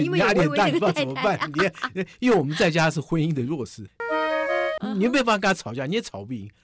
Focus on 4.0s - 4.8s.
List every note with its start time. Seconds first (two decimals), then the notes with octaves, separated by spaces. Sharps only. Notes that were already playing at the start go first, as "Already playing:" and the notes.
Already playing: A#4
4.09 D#4 D#5
4.30 C#5
4.48 F4 D#5